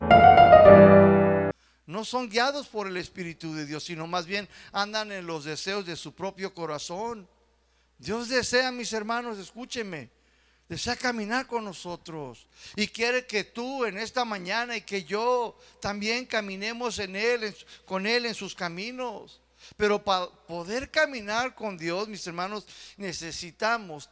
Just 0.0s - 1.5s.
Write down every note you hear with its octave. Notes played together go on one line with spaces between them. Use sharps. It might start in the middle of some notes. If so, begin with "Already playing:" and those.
Already playing: E2 E3 A3 C#4
F5
F#5
F5
D#5
G2 E3 G3 D5